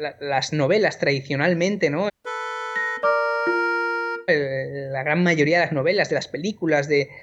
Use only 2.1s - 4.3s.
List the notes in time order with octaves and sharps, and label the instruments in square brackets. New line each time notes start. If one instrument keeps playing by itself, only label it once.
[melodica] A4 B4
[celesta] A#6
[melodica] A#4 [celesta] D5 D6
[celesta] F4